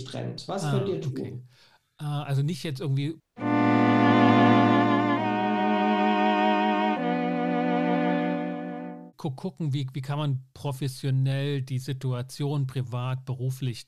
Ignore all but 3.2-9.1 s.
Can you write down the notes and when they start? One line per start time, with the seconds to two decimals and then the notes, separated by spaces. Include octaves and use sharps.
3.42 A#2 G#3 B3 D4 F4
5.22 G#3 D#4 F#4
7.02 F3 B3 D4